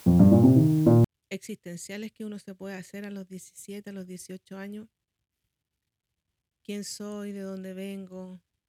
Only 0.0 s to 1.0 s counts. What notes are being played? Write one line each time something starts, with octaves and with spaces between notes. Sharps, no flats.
F2
G2
A#2
C3
D#3
A#2